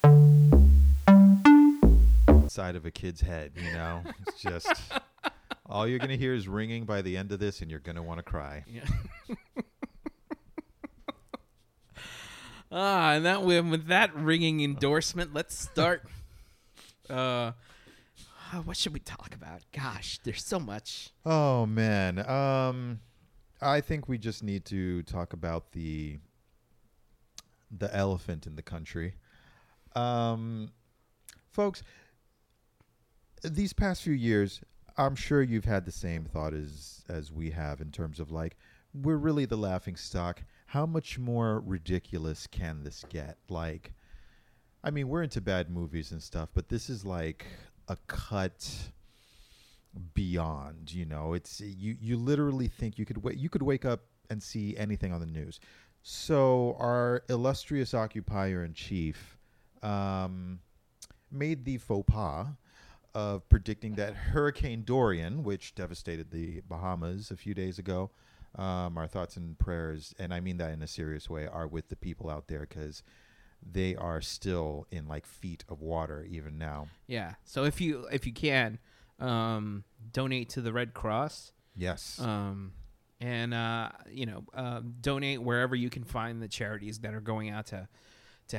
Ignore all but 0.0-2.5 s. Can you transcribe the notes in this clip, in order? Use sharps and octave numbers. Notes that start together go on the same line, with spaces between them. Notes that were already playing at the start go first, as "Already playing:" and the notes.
D3
C#2
G3
D4
A1
D2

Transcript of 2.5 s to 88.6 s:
side of a kid's head. You know, it's just all you're gonna hear is ringing by the end of this, and you're gonna want to cry. Yeah. ah, and that with, with that ringing endorsement, let's start. uh, uh, what should we talk about? Gosh, there's so much. Oh man, um, I think we just need to talk about the the elephant in the country, um, folks. These past few years, I'm sure you've had the same thought as as we have in terms of like we're really the laughing stock. How much more ridiculous can this get? Like, I mean, we're into bad movies and stuff, but this is like a cut beyond. You know, it's you. You literally think you could wait. You could wake up and see anything on the news. So our illustrious occupier in chief um, made the faux pas of predicting that Hurricane Dorian, which devastated the Bahamas a few days ago, um, our thoughts and prayers, and I mean that in a serious way, are with the people out there because they are still in like feet of water even now. Yeah. So if you if you can, um, donate to the Red Cross. Yes. Um, and uh, you know, uh, donate wherever you can find the charities that are going out to to